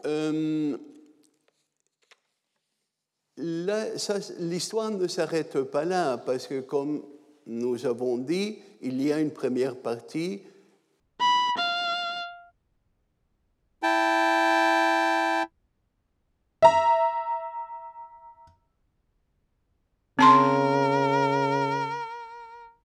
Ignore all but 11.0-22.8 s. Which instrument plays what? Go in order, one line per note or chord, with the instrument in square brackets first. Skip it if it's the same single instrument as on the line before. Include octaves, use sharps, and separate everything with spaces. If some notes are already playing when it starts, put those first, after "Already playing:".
[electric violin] B5
F5
[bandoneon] E4 G5 A5
[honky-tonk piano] E5 A#5
[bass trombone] C#3 [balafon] C4 A5 C6 [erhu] A#4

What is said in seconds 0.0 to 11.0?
euh, l'histoire ne s'arrête pas là, parce que comme nous avons dit, il y a une première partie